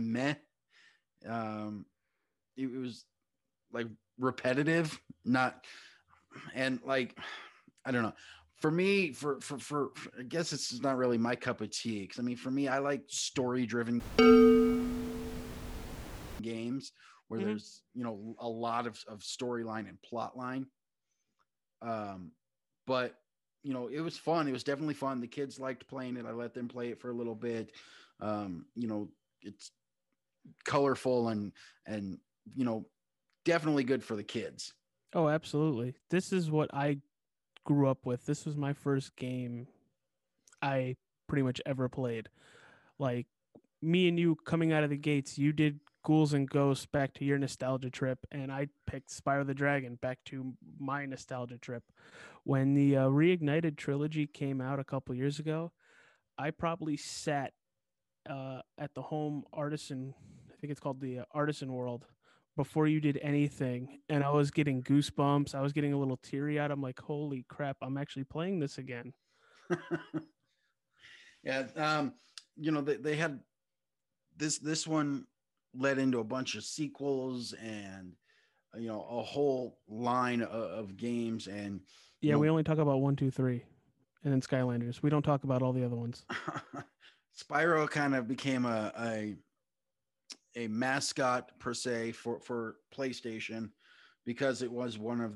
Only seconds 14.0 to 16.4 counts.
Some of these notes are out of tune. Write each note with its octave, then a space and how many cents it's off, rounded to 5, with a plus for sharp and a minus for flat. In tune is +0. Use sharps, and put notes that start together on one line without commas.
B3 +0 A4 +25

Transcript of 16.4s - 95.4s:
games where Mhm. there's you know a lot of of storyline and plot line. Um, but you know, it was fun. It was definitely fun. The kids liked playing it. I let them play it for a little bit. Um, you know, it's colorful and and you know, definitely good for the kids. Oh, absolutely. This is what I grew up with. This was my first game I pretty much ever played. Like me and you coming out of the gates, you did Ghouls and Ghosts back to your nostalgia trip, and I picked Spyro the Dragon back to my nostalgia trip. When the uh, Reignited trilogy came out a couple years ago, I probably sat uh, at the home artisan, I think it's called the uh, Artisan World, before you did anything and I was getting goosebumps. I was getting a little teary eyed. I'm like, holy crap, I'm actually playing this again. yeah um you know they, they had this this one led into a bunch of sequels and you know a whole line of, of games and Yeah, No. we only talk about one, two, three, and then Skylanders. We don't talk about all the other ones. spyro kind of became a, a a mascot per se for for playstation because it was one of